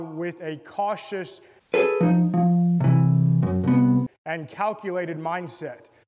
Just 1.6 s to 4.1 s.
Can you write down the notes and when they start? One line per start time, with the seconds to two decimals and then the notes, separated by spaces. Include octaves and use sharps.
1.74 G#4 A4 B4
2.01 F3 D#4
2.34 F3
2.80 C3 E3
3.43 F#2
3.64 C2 B3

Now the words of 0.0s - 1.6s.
with a cautious